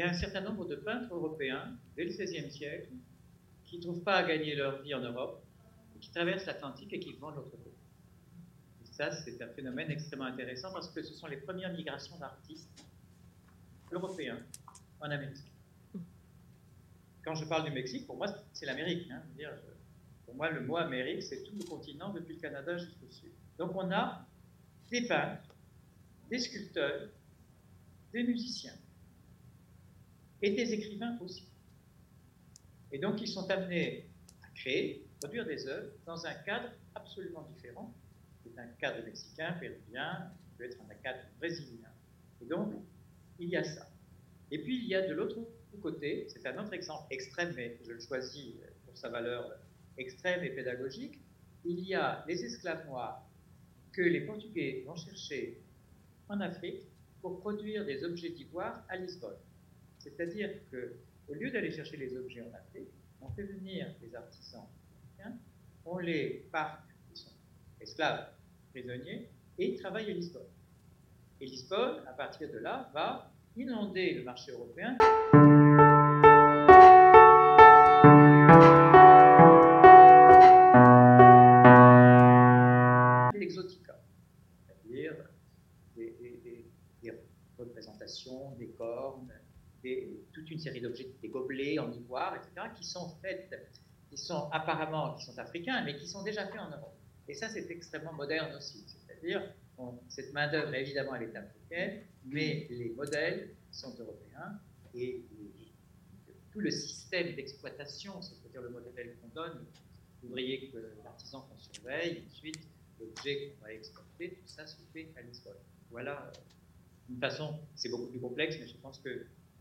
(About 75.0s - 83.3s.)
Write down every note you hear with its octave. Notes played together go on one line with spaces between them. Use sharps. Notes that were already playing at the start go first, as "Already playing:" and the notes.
Already playing: A4
D3
A4
A4
F#4
A4
A4
D3
E3
F#4
E3
F#4
F#4
B2
F#4
B2